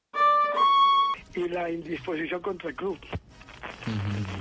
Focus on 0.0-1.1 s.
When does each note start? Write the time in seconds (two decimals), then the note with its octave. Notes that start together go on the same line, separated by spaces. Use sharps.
0.15 D5
0.54 C#6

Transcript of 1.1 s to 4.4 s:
y la indisposición contra el club.